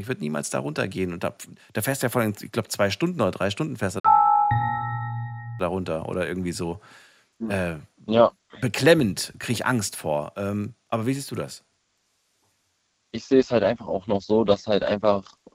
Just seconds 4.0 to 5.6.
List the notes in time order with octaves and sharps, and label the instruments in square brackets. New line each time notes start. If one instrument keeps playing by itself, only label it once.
[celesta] G#5 A5 E6
[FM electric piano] A#2 A#6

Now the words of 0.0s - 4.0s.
Ich würde niemals da runtergehen. Und da, da fährst du ja vor, allem, ich glaube, zwei Stunden oder drei Stunden fährst du